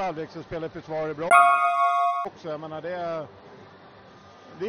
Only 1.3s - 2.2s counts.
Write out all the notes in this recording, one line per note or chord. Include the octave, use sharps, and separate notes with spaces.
F5 C#6 D#6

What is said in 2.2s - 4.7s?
också. Jag menar det är, det